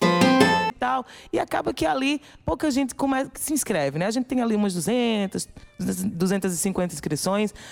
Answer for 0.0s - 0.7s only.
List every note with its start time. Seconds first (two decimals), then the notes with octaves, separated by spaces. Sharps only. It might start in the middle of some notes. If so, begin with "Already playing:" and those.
0.01 F3 B4
0.21 C4
0.40 F2 A4